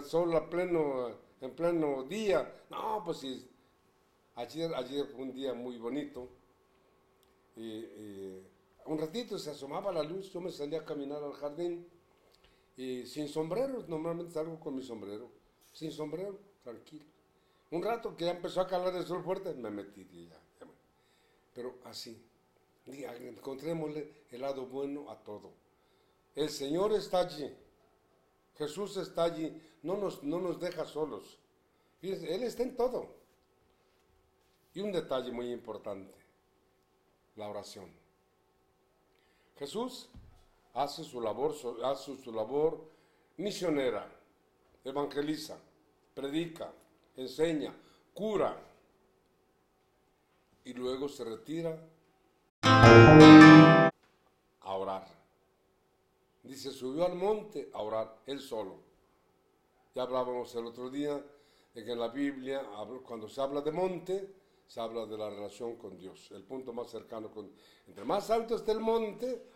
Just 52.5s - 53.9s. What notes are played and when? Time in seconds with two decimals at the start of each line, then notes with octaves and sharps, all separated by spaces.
52.63 A2 C4
52.83 A#2 G#4 A#4
53.07 D#3
53.20 G3 C4 D#4
53.41 E3 D5